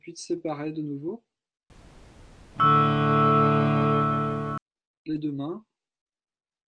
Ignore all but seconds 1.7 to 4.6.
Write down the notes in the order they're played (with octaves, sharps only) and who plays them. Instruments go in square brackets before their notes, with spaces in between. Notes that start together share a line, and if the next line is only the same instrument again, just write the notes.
[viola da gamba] A2 D3 [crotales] C#6 E6 F#6